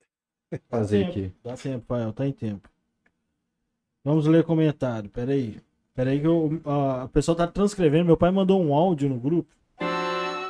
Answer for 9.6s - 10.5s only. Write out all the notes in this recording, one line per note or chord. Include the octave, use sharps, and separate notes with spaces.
F3 F#3 C4 D4 F#4 C5 E6 C7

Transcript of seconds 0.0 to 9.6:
fazer tempo. aqui. Dá tempo, Fael, tá em tempo. Vamos ler comentário, peraí. Peraí que eu, a, a pessoa tá transcrevendo, meu pai mandou um áudio no grupo,